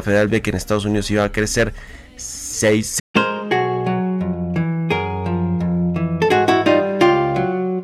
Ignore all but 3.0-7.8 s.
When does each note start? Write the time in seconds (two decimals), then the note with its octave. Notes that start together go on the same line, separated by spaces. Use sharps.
3.16 G#3 A#4 C5
3.51 B1 F#4 G#4
3.86 F#3
4.21 F2
4.56 E3
4.90 F#2 G#4 A#4
5.26 F3
5.60 F2
5.96 E3
6.22 A4
6.30 G#2 F#4 G#4
6.48 E4 F#4
6.66 G3 D#4 F4
7.01 C#2 F4 G4
7.36 F#3